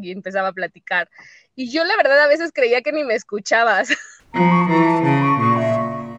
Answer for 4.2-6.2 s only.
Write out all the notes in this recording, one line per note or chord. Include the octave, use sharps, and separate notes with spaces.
F3 A#5
C#6
A5
E3 A#5
A5
C#3 A5
C#6
A#2 C#6
E5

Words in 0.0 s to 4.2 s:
y empezaba a platicar. Y yo la verdad a veces creía que ni me escuchabas,